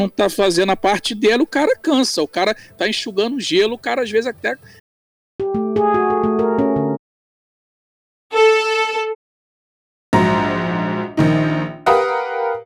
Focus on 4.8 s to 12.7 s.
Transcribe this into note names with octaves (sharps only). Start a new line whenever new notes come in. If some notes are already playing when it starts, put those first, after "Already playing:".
G4
A3
G#4
F#4
A4
A3
A#4
C#4
D3
A4
A#1 G#2 F#3 A#5
A#1 D#3 D#4
G4 A#4 B4 F5 F#5 D#6